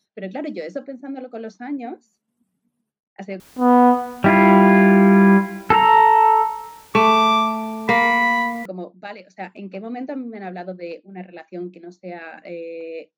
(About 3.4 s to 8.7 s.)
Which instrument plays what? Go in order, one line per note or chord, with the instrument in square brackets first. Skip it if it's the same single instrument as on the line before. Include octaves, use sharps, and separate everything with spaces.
[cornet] B3
[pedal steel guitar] G3 E4 F4
A4 A#5
[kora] A3 [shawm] D6
[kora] A#3 [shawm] B5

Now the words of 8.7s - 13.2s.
como, vale, o sea, ¿en qué momento me han hablado de una relación que no sea eh,